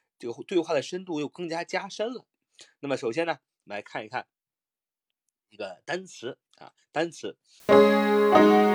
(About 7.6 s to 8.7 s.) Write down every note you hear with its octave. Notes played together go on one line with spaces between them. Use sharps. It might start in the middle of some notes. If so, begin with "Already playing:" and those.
G#3 C#4 G#4
G#3 D#4 F#4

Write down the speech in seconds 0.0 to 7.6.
这个对话的深度又更加加深了。那么首先呢，我们来看一看一个单词啊，单词